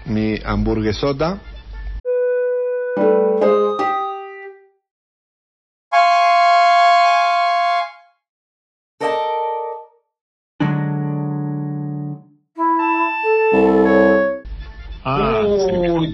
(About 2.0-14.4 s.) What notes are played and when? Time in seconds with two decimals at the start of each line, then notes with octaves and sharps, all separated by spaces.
2.04 B4
2.96 G3 A3
3.41 G#3 C5 D#6
3.79 G4
5.92 F5 G#5 C6 C#6
9.00 A4 A#4 D5 D#5 F#5 A5
10.60 D3 F#3 G#3 D4
12.56 E4
12.79 A5
13.23 A4
13.52 C2
13.85 C#5